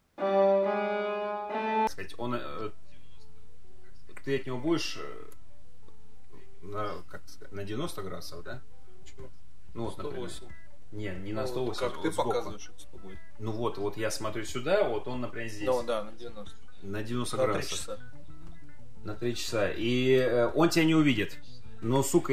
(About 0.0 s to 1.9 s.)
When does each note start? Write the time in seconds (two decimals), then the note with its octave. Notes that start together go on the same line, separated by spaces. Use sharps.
0.19 G3
0.63 G#3
1.50 A3